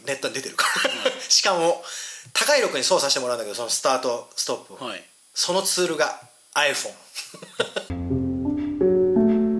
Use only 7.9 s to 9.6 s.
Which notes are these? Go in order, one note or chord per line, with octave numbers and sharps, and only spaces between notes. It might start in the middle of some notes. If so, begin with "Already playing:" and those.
Already playing: F2
C3
D4
F#3
A3